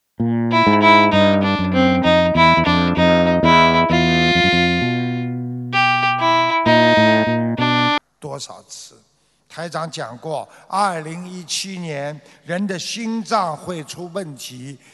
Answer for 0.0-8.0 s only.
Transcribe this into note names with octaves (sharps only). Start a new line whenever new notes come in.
A#2
E4
G#2
E4
G2 D#4
D4
F#2
C4
F2 D#4
E2 E4
E2
F2 D4
F2 D#4
E2 E4
E2 F4
F2
F#2
F2
B2
G4
E4
A#2 D#4
A2
A#2
B2 D4